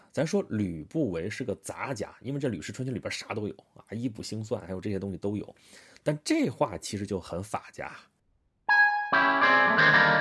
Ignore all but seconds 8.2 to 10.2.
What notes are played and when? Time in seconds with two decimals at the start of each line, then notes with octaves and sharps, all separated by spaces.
8.69 G#5
9.12 C#4 E4 G4
9.41 C4 G#4 C5 D5
9.66 B1 G3 A3
9.77 D3 D#3 G#3 C4 C5 C#5
9.93 D3 D#3 G3 A#3 D4 D#4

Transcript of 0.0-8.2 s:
咱说吕不韦是个杂家，因为这《吕氏春秋》里边啥都有啊，医卜星算还有这些东西都有。但这话其实就很法家。